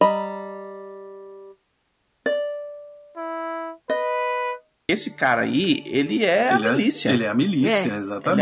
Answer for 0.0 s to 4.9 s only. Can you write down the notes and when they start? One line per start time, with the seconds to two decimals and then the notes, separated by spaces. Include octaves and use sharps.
0.01 G3 D#5 A#5 B5
2.26 D5
3.17 E4
3.90 B4 D#5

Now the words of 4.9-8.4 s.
esse cara aí, ele é Ele é- a milícia. ele é a milícia, É. exatamente.